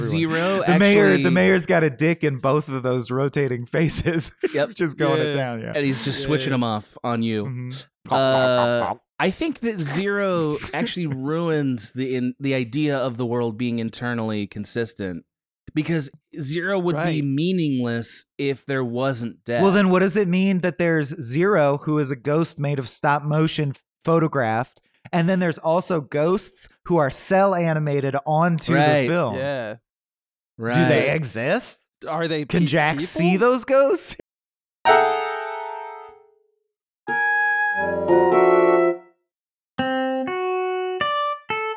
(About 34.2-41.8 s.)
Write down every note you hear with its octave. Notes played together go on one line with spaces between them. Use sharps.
G#4 A4 E5 F#5 G5 A#5
A#4 G#5
F2 G3
F3 F#4 A#5
D4 F#4 A4 A#4 E5
C4
F#4
D5
A4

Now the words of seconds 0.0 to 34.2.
Zero The actually mayor, the mayor's got a dick in both of those rotating faces. Yep. it's just going it down. Yeah. and he's just Yeah. switching them off on you. Mhm. Uh, I think that Zero actually ruins the in, the idea of the world being internally consistent because Zero would be meaningless if there wasn't death. Well, then what does it mean that there's Zero, who is a ghost made of stop motion photographed, and then there's also ghosts who are cell animated onto Right. the film? Yeah. right. Do they exist? Are they? Can pe- Jack people? see those ghosts?